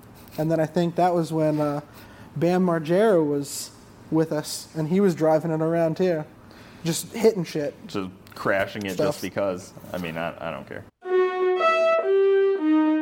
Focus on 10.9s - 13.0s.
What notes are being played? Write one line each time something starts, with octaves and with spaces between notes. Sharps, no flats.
F#4
E5
G4
D#4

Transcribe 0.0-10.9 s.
And then I think that was when uh, Bam Margera was with us, and he was driving it around too, just hitting shit. Just crashing it Stuff. just because. I mean, I, I don't care.